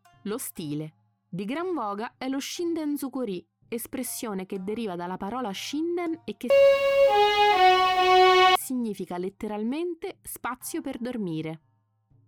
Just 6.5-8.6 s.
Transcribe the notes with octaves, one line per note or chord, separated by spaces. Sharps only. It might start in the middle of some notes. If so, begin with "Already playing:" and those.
Already playing: C#5
G#4
F#4
F#4